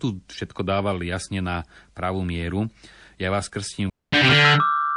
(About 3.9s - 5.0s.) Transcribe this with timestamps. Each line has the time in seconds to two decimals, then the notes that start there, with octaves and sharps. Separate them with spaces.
4.14 D3 G6
4.22 C3
4.29 D3 F6
4.45 E6
4.60 D6